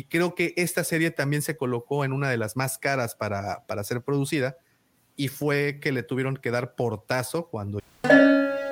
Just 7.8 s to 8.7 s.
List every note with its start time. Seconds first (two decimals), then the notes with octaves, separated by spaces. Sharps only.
8.04 B3
8.10 C#4 D#5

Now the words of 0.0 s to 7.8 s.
creo que esta serie también se colocó en una de las más caras para, para ser producida y fue que le tuvieron que dar portazo cuando